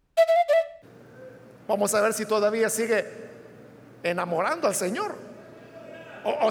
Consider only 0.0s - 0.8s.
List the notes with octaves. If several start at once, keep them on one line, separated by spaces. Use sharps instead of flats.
E5
E5
F5
D5
E5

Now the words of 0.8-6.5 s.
Vamos a ver si todavía sigue enamorando al Señor. O,